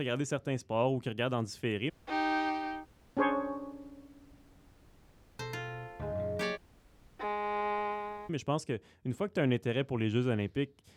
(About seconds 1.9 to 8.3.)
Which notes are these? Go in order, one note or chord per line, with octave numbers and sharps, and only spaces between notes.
D#4 G4
C#4 D4 G#4 C5 C#5
B2 A4 C5
F4 G5 D#6
D2 G#2 G#3 D#4
F#2 A#2 C#3
F#3 A#3 G4 G#4 C#5 D5
G#3